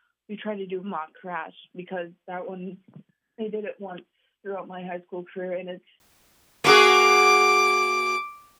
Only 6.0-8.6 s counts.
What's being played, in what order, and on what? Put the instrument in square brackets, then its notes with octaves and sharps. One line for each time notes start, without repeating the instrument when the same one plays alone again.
[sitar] A#3 F#4 G#4 [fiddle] D6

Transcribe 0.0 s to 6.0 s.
we tried to do mock crash because that one they did it once throughout my high school career and it's